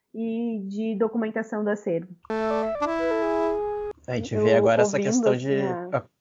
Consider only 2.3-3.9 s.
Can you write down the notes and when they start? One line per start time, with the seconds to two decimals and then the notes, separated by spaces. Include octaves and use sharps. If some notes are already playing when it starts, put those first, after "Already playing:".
Already playing: A3
2.39 E5
2.51 D5
2.63 E5
2.75 D5
2.81 D4
2.86 E4
2.99 B4
3.11 A4
3.22 G#4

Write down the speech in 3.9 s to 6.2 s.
A gente vê agora essa questão de. Assim, ah,